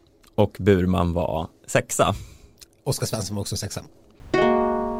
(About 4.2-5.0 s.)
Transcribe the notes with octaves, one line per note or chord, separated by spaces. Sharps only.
G#3 A#3 F#4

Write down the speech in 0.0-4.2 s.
Och Burman var sexa. Oskar Svensson var också sexa.